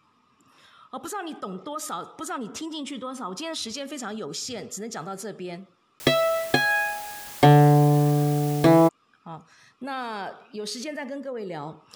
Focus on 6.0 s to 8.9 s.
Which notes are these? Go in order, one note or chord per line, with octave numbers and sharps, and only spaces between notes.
E5
G#5
D3
E3